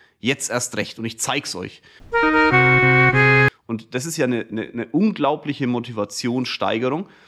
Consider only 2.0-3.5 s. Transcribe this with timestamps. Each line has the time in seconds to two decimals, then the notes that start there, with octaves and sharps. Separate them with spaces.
2.12 A#4
2.23 D#4
2.33 A#4
2.52 C3 F#4
2.82 C3
3.13 C3 G#4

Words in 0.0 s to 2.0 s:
jetzt erst recht und ich zeig's euch.